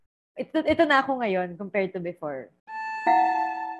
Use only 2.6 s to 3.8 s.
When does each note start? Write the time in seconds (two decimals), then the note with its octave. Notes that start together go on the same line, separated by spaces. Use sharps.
2.71 A5
3.06 E4 F5 F#5